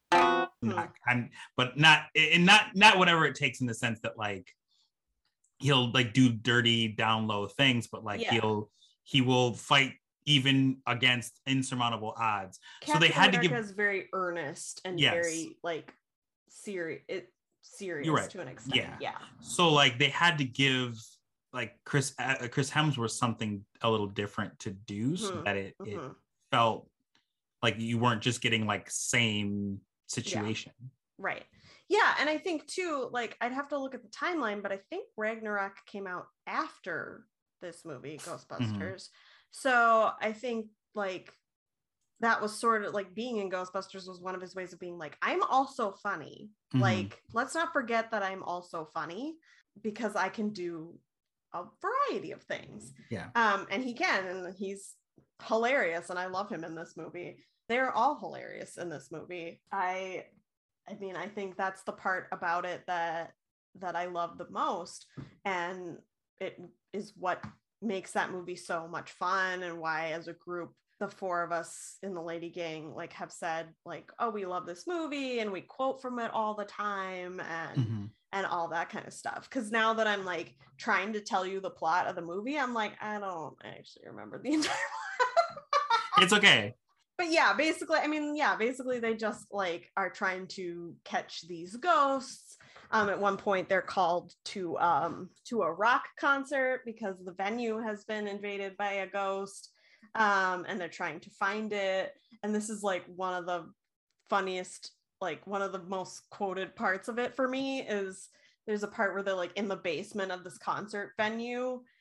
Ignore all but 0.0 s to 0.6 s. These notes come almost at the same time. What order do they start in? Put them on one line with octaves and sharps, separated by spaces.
F3 C4 B3 F#4